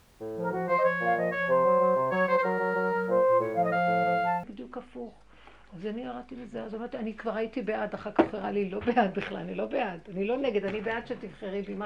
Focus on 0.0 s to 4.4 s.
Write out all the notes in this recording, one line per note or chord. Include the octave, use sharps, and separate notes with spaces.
A2
F3
A#4
F3 F#4
F3 C5
D#5
F3 C#5
A#2 F5
F3 D#5
F3 C#5
C3 C5
F#3
F#3
C3
F#3 C#5
F#3 C5
C5
F#3 A#4
F#3
F#3
F#3
A#2 C5
A#2
A2 C#5
F3 F5
D#5
F3 F5
A2
F3
F3
A5